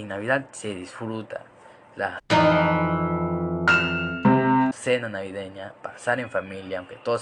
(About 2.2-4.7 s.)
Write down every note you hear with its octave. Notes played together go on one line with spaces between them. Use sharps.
F2 E3 D#4
F6 E7
C3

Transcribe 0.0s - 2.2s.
en Navidad se disfruta la